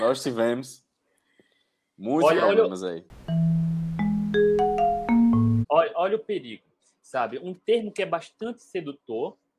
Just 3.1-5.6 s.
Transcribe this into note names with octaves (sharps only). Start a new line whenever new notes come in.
E3
G#3
G#4
F#5
F5
A#3
A2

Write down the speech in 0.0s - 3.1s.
nós tivemos muitos olha, problemas olha, aí.